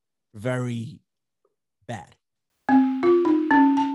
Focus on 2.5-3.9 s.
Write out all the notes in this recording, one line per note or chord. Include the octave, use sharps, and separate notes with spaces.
C4
F4
D#4
C#4
A5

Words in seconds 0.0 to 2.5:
very bad,